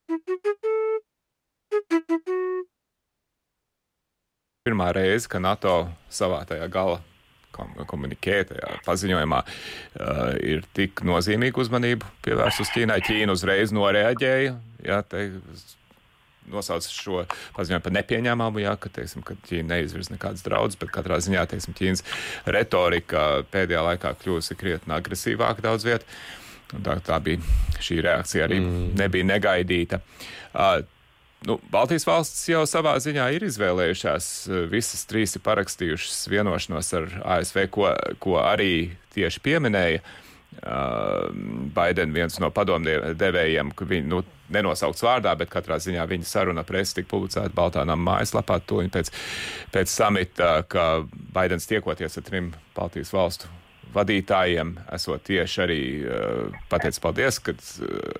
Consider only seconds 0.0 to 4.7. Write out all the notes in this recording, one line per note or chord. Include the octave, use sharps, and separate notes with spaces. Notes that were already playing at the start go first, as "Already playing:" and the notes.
E4
F#4
G#4
A4
G#4
E4
E4
F#4